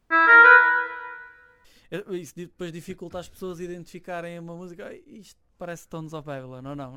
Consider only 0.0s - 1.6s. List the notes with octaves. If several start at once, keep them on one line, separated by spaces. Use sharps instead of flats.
E4
A#4
B4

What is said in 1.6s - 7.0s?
Isso depois dificulta as pessoas identificarem uma música. "Ai, Isto parece Tones of Babylon, ou não?